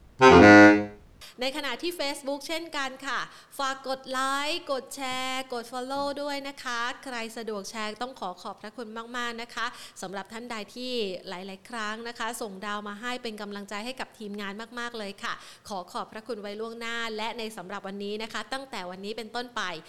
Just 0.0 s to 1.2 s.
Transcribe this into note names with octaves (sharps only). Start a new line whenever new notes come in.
C3
F2
G#2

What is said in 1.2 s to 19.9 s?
ในขณะที่ Facebook เช่นกันค่ะ ฝากกดไล ค์กดแชร์ กด Follow ด้วยนะคะ ใครสะดวกแชร์ต้องขอขอบพระคุณมากๆนะคะ สำหรับท่านใดที่หลาย ๆ ครั้งนะคะ ส่งดาวมาให้เป็นกำลังใจให้กับทีมงานมาก ๆ เลยค่ะขอขอบพระคุณไว้ล่วงหน้า และในสำหรับวันนี้นะคะ ตั้งแต่วันนี้เป็นต้นไป